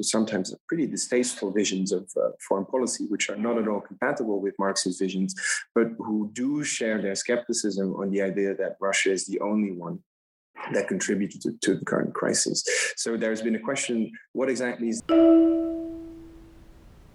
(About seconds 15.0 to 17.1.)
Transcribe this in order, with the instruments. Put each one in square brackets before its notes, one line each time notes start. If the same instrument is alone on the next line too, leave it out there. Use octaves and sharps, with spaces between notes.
[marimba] E4 D5 E5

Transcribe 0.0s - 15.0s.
sometimes have pretty distasteful visions of uh, foreign policy, which are not at all compatible with Marxist visions, but who do share their skepticism on the idea that Russia is the only one that contributed to, to, the current crisis. So there's been a question what exactly is